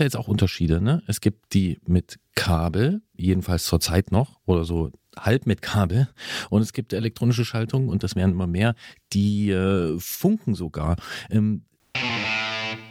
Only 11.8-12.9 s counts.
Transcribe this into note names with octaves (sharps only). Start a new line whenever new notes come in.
C3
B2
A#2
G#2
A2